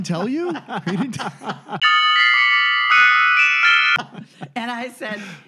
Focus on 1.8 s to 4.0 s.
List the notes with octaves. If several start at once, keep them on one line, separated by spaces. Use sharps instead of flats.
D#6 F6 A6 C#7 F7 F#7
B6 C7
D6 C#7
D#6 E6 F#6 C#7 D#7
D7 E7
F6 A6 G7